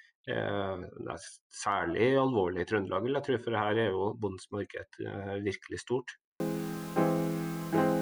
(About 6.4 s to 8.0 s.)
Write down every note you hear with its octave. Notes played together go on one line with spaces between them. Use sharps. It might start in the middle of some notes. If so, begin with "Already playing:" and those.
Already playing: E3 G#3 C4
E3 G#3 C4
E3 G#3 C4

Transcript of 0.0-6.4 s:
eh, det er særlig alvorlig i Trøndelag, jeg tro, for her er jo bondens marked eh, virkelig stort.